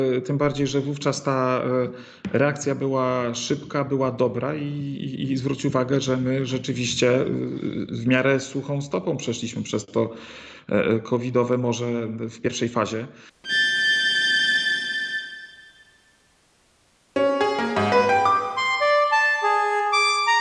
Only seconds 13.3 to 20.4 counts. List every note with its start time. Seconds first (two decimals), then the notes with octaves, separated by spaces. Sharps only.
13.47 G6 A6
17.16 C#4
17.41 G#4
17.59 A#3
17.76 G#2
17.92 B4
18.09 G5
18.25 D6
18.57 C6
18.81 D5
19.12 A5
19.43 G#4
19.92 D6
20.27 A#5